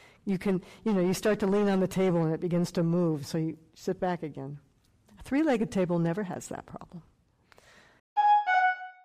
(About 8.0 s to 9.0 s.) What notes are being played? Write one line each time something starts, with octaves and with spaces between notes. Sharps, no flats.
G#5
F#5